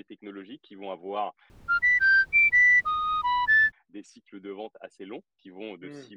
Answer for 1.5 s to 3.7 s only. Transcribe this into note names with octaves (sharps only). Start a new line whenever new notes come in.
F6
B6
G6
D7
B6
D#6
B5
A6